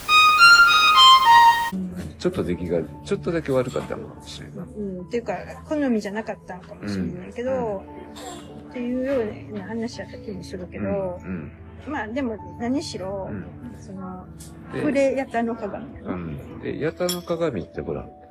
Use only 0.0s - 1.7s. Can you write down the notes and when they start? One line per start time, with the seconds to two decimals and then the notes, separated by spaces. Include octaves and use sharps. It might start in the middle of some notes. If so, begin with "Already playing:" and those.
0.09 D#6
0.39 F6
0.68 D#6
0.96 C6
1.26 A#5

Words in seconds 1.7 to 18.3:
うんちょっと出来が、ちょっとだけ悪かったのかもしれんな。うん、っていうか、好みじゃなかったのかもしれないけど、っていうような話やった気もするけど、うん。まあでも何しろ、うん。その、で触れやたの鏡。うん。で、ヤタの鏡ってほら、